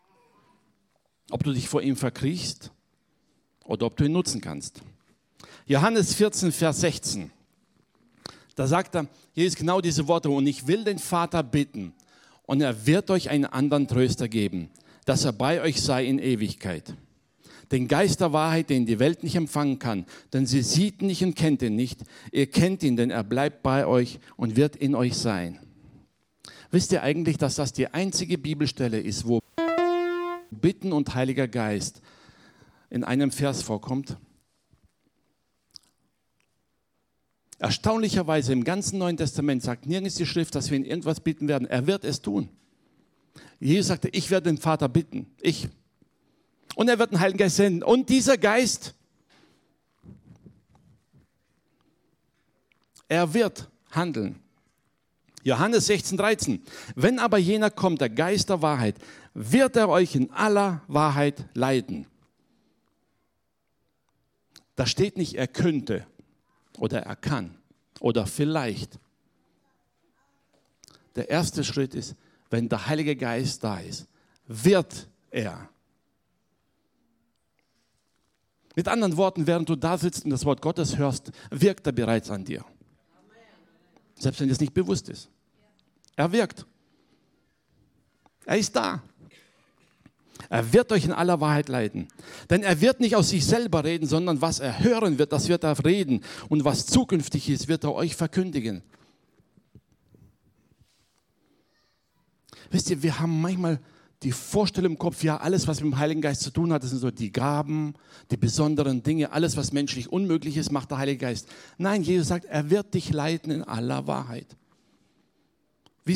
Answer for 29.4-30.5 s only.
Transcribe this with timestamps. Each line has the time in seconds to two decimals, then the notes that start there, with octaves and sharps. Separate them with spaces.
29.58 E4
29.68 E5
29.78 F4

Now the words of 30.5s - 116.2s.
Bitten und Heiliger Geist in einem Vers vorkommt? Erstaunlicherweise im ganzen Neuen Testament sagt nirgends die Schrift, dass wir ihn irgendwas bitten werden. Er wird es tun. Jesus sagte, ich werde den Vater bitten. Ich. Und er wird den Heiligen Geist senden. Und dieser Geist, er wird handeln. Johannes 16, 13. Wenn aber jener kommt, der Geist der Wahrheit, wird er euch in aller Wahrheit leiten. Da steht nicht, er könnte oder er kann oder vielleicht. Der erste Schritt ist, wenn der Heilige Geist da ist, wird er mit anderen Worten, während du da sitzt und das Wort Gottes hörst, wirkt er bereits an dir. Selbst wenn es nicht bewusst ist. Er wirkt. Er ist da. Er wird euch in aller Wahrheit leiten. Denn er wird nicht aus sich selber reden, sondern was er hören wird, das wird er reden. Und was zukünftig ist, wird er euch verkündigen. Wisst ihr, wir haben manchmal die Vorstellung im Kopf, ja, alles, was mit dem Heiligen Geist zu tun hat, das sind so die Gaben, die besonderen Dinge, alles, was menschlich unmöglich ist, macht der Heilige Geist. Nein, Jesus sagt, er wird dich leiten in aller Wahrheit. Wie